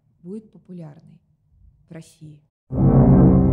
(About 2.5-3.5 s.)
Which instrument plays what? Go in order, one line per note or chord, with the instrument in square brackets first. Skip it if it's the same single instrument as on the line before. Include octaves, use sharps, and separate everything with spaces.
[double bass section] F#1 C2 C4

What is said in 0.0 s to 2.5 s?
будет популярной в России?